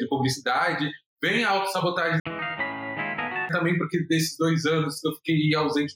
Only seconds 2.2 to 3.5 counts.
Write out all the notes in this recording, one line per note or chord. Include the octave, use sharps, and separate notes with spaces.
E3 G#3
D#4 F5
A2 C#4 B5
D#3 G#3 A#3 E4 F4
B3 A4 A#4 D#5 F5 G#5
F#4 A5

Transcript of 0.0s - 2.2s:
de publicidade, Vem a autossabotagem